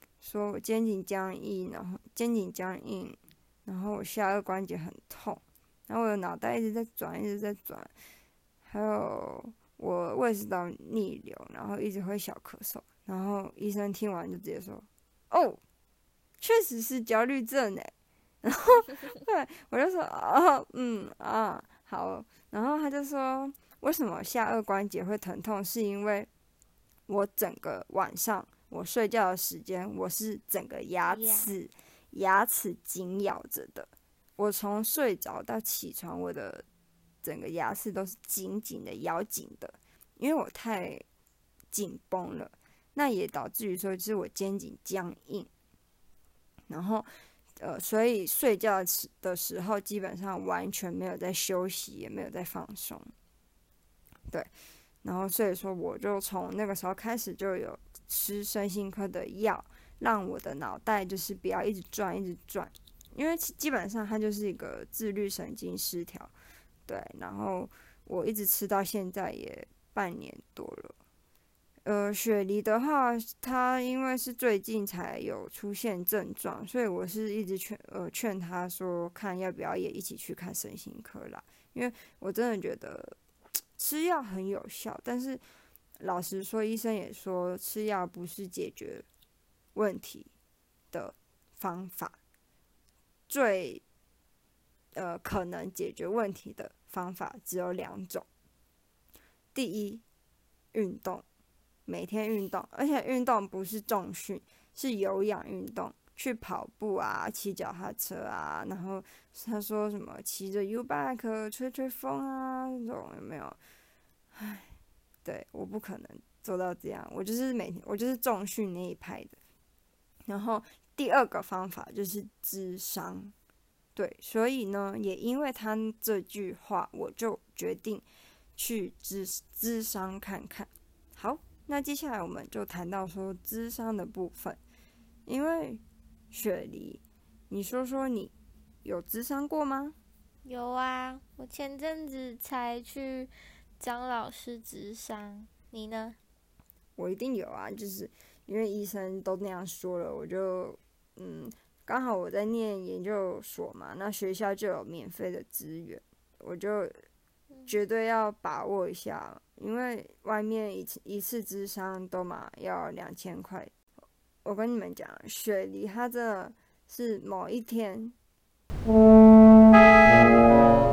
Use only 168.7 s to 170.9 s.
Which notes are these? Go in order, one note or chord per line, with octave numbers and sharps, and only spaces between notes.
A3
G#4 E5 G#5
A#2
C#3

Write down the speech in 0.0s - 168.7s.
说我肩颈僵硬，然后肩颈僵硬，然后我下颚关节很痛，然后我的脑袋一直在转，一直在转，还有我胃食道逆流，然后一直会小咳嗽，然后医生听完就直接说，哦，确实是焦虑症诶。然后，对，我就说，哦，嗯啊，好。然后他就说，为什么下颚关节会疼痛？是因为我整个晚上我睡觉的时间，我是整个牙齿牙齿紧咬着的。我从睡着到起床，我的整个牙齿都是紧紧的咬紧的，因为我太紧绷了。那也导致于说，就是我肩颈僵硬，然后。呃，所以睡觉的时候基本上完全没有在休息，也没有在放松。对，然后所以说我就从那个时候开始就有吃身心科的药，让我的脑袋就是不要一直转，一直转，因为基本上它就是一个自律神经失调。对，然后我一直吃到现在也半年多了。呃，雪梨的话，他因为是最近才有出现症状，所以我是一直劝呃劝他说，看要不要也一起去看身心科啦。因为我真的觉得吃药很有效，但是老实说，医生也说吃药不是解决问题的方法，最呃可能解决问题的方法只有两种，第一，运动。每天运动，而且运动不是重训，是有氧运动，去跑步啊，骑脚踏车啊，然后 他说什么骑着 U-bike 吹吹风啊，这种有没有？唉，对，我不可能做到这样，我就是每天我就是重训那一派的。然后第二个方法就是智商，对，所以呢，也因为他这句话，我就决定去咨咨商看看。好。那接下来我们就谈到说智商的部分，因为雪梨，你说说你有智商过吗？有啊，我前阵子才去张老师智商，你呢？我一定有啊，就是因为医生都那样说了，我就嗯，刚好我在念研究所嘛，那学校就有免费的资源，我就绝对要把握一下。因为外面一次一次智商都嘛要两千块，我跟你们讲，雪梨他真的是某一天